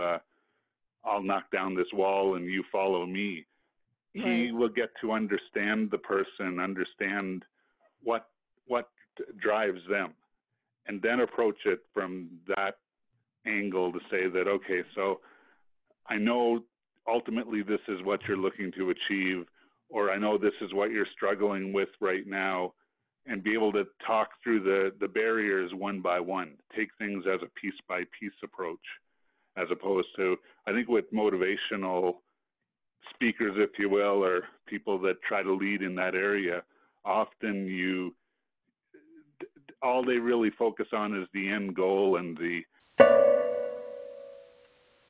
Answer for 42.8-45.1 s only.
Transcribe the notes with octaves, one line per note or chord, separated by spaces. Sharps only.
B4 C#5 D5 E5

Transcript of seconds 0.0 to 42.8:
Uh, I'll knock down this wall and you follow me. Right. He will get to understand the person, understand what what drives them, and then approach it from that angle to say that okay, so I know ultimately this is what you're looking to achieve, or I know this is what you're struggling with right now, and be able to talk through the, the barriers one by one, take things as a piece by piece approach, as opposed to, I think with motivational speakers, if you will, or people that try to lead in that area, often you all they really focus on is the end goal and the